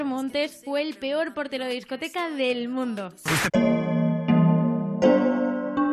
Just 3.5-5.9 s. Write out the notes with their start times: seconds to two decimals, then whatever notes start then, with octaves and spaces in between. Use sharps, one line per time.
3.54 E3 G3 A#3 C#5 D#5
4.28 E3 G3 A#3
5.02 G3 B3 D4 C5 D5
5.77 D4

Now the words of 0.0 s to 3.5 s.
Montes fue el peor portero de discoteca del mundo. Fuiste